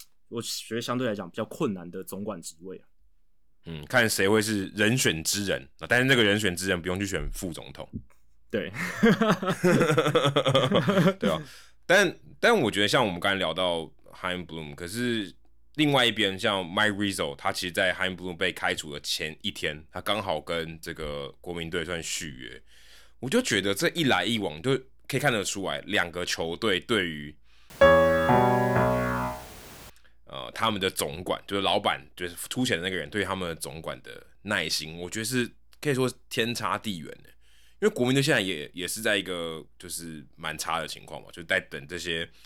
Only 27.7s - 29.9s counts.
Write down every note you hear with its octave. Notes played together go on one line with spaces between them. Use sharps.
E2 C#5
B2 G3
B1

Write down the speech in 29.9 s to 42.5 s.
呃他们的总管，就是老板，就是出钱的那个人，对他们总管的耐心，我觉得是可以说天差地远的。因为国民队现在也也是在一个就是蛮差的情况嘛，就在等这些